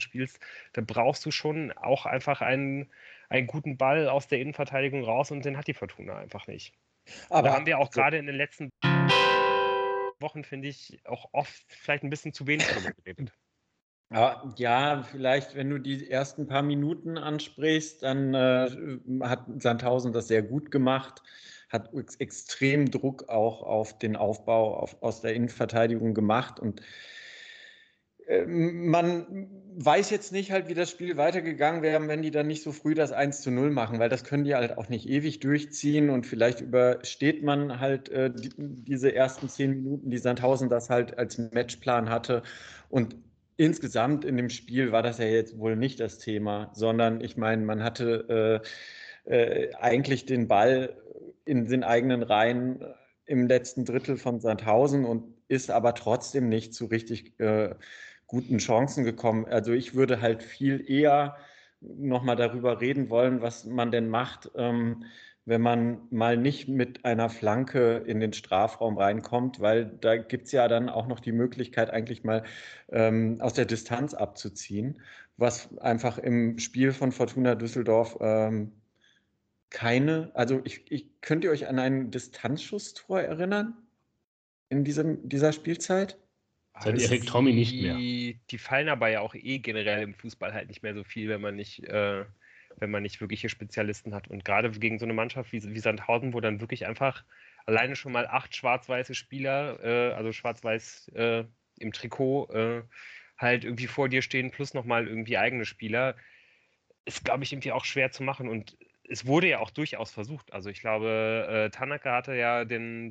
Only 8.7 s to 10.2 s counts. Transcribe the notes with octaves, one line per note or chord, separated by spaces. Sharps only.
C#3 F3
G4 B4 C5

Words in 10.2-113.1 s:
Wochen, finde ich, auch oft vielleicht ein bisschen zu wenig darüber geredet. Ja, vielleicht, wenn du die ersten paar Minuten ansprichst, dann äh, hat Sandhausen das sehr gut gemacht, hat ex extrem Druck auch auf den Aufbau auf, aus der Innenverteidigung gemacht und ähm, man weiß jetzt nicht halt, wie das Spiel weitergegangen wäre, wenn die dann nicht so früh das 1 zu 0 machen, weil das können die halt auch nicht ewig durchziehen und vielleicht übersteht man halt äh, die, diese ersten zehn Minuten, die Sandhausen das halt als Matchplan hatte und insgesamt in dem Spiel war das ja jetzt wohl nicht das Thema, sondern ich meine, man hatte äh, äh, eigentlich den Ball in den eigenen Reihen im letzten Drittel von Sandhausen und ist aber trotzdem nicht so richtig äh, guten Chancen gekommen. Also ich würde halt viel eher nochmal darüber reden wollen, was man denn macht, ähm, wenn man mal nicht mit einer Flanke in den Strafraum reinkommt, weil da gibt's ja dann auch noch die Möglichkeit, eigentlich mal ähm, aus der Distanz abzuziehen, was einfach im Spiel von Fortuna Düsseldorf ähm, keine, also ich, ich könnt ihr euch an ein Distanzschusstor erinnern in diesem, dieser Spielzeit? Seit also Erik Tommy nicht mehr. Die fallen aber ja auch eh generell im Fußball halt nicht mehr so viel, wenn man nicht, äh, wenn man nicht wirkliche Spezialisten hat. Und gerade gegen so eine Mannschaft wie, wie Sandhausen, wo dann wirklich einfach alleine schon mal acht schwarz-weiße Spieler, äh, also schwarz-weiß äh, im Trikot, äh, halt irgendwie vor dir stehen, plus nochmal irgendwie eigene Spieler, ist, glaube ich, irgendwie auch schwer zu machen. Und es wurde ja auch durchaus versucht. Also ich glaube, äh, Tanaka hatte ja den,